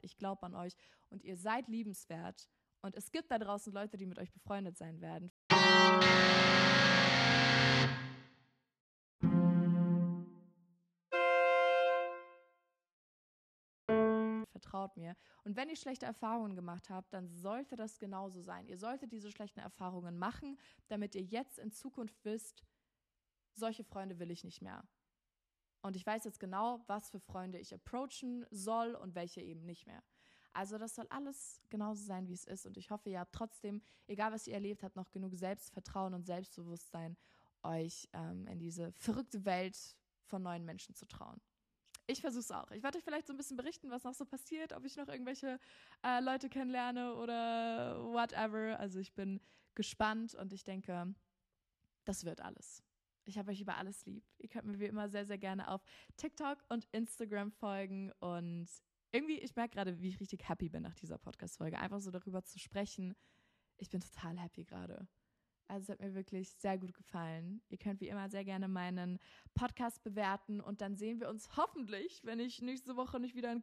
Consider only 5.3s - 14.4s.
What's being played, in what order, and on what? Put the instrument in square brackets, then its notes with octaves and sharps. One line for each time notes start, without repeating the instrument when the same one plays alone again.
[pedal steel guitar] F#3 G#3 A#5 [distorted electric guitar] G4
[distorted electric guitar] C3 A#3
[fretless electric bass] E3 G#3 C4 [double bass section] F3
[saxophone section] F4 C5
[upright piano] A3